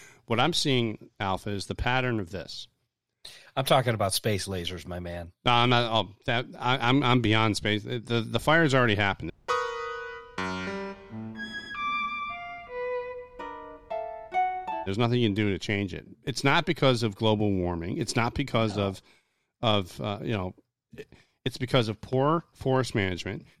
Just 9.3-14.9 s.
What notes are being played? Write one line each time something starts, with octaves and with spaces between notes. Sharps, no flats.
A#4 B4 C#6 D#6
F#2
G3
A2
G#6
D6
F5
B4
D4 A#4 B4 D#5
A4 E5 F5 A5
F#4 F#5
E4 A5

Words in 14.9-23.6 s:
There's nothing you can do to change it. It's not because of global warming. It's not because no. of of uh, you know. It's because of poor forest management.